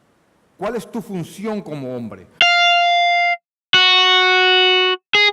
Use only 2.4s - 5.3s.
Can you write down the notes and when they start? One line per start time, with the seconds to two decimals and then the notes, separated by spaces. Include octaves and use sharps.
2.42 F5
3.74 F#4
5.15 G#4